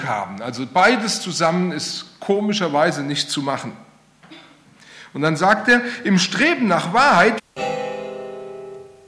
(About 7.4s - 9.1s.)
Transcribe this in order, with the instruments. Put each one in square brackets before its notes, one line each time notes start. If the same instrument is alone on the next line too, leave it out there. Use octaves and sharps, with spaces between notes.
[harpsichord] C3 E3 G#3 C4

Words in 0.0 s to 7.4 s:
haben. Also beides zusammen ist komischerweise nicht zu machen. Und dann sagt er, im Streben nach Wahrheit